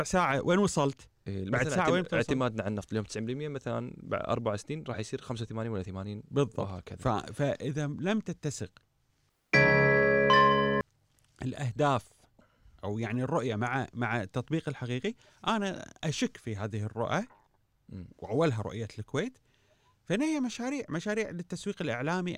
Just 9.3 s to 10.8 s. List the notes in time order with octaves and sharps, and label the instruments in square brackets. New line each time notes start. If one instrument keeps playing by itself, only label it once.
[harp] C#2 [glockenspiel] G#6 B6 D7
[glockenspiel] C6 A6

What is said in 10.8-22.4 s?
الأهداف أو يعني الرؤية مع مع التطبيق الحقيقي أنا أشك في هذه الرؤى. وأولها رؤية الكويت فإن هي مشاريع مشاريع للتسويق الإعلامي